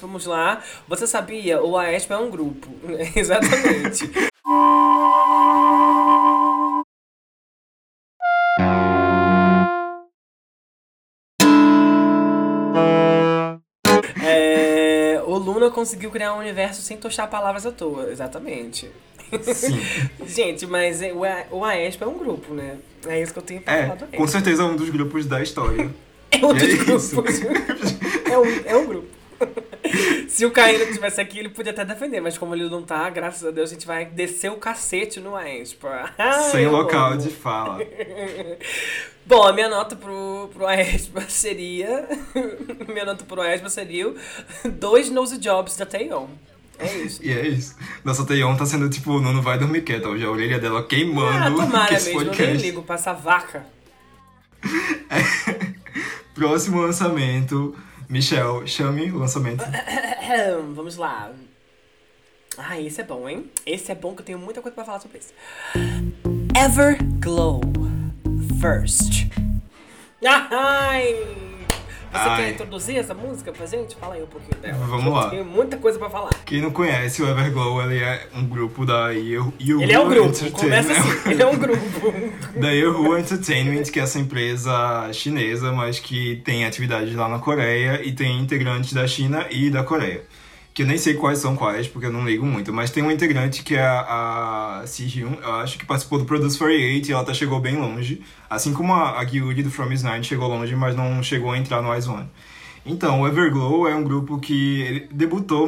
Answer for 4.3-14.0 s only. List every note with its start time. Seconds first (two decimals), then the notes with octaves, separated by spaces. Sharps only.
4.46 D4 G5 B5 C6
8.23 F5
8.59 F#2 F4
11.40 D3 G#3 E4
12.74 E3
13.85 G2 G#3 B3 G#5